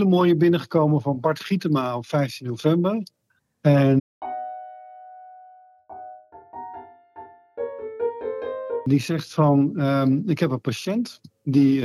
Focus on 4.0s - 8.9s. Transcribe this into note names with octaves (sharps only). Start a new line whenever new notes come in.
D#5 F#5
D#5 F#5
F5 A5
F#5 A#5
F5 A5
F5 A5
A#4 C#5
A4
A#4
A4 C5
C5 D#5
A#4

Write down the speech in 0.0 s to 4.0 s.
mooie binnengekomen van Bart Gietema op 15 november. En